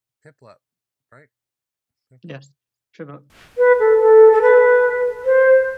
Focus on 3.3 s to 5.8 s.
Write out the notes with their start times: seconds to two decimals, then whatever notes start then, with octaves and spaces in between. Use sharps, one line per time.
3.58 B4
3.80 A4
4.01 A4
4.32 A4
4.42 B4
5.25 C5